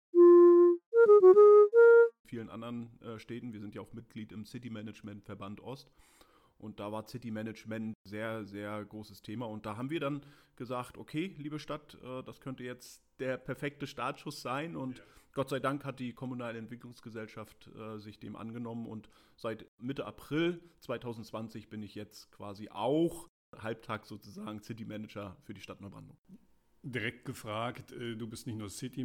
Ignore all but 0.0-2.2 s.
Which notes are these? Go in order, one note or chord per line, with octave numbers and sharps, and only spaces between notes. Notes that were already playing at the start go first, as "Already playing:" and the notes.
F4
A#4
G#4
F#4
G#4
A#4